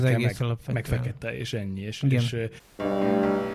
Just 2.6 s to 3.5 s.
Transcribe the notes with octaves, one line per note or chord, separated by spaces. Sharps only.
B1 G2
A2
B1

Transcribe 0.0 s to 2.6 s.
egész meg, meg fekete, és ennyi. És, és,